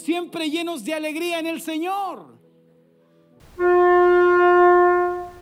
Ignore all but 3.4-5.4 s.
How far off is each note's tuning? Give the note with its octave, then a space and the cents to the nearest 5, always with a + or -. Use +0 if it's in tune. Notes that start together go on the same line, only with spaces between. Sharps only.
F4 +30